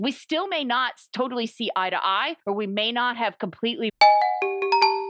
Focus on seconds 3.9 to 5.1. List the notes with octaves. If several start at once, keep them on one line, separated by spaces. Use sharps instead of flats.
D#5 G#5
F#5
G4
G4
A#5
G4 A5